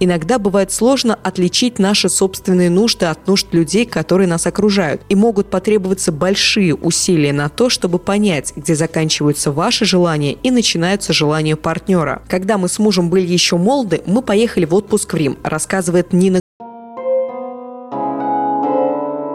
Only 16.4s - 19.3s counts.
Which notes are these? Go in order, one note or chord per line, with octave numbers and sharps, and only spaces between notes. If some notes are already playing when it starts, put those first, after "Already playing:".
A#3
C5
B3
C#3 G#3 E4
F#5
D3 E4 C5 B5